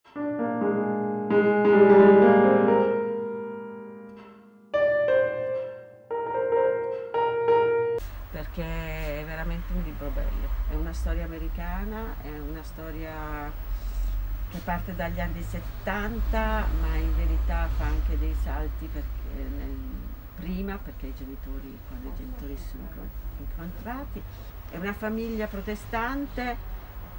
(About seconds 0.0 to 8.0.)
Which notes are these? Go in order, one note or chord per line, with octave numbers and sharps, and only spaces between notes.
D4
A#3
G#3
G#3
G#3
G3
G3
G#3
A#3
C4
A#4
D5
C5
A#4
A#4
C5
A#4
C5
A#4
A#4